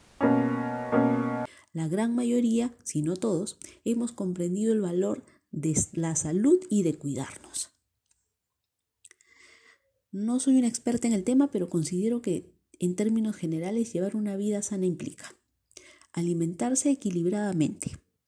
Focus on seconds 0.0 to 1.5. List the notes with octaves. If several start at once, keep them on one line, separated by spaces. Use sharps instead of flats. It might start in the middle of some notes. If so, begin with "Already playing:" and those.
B2 A#3 C#4
B2 A#3 C#4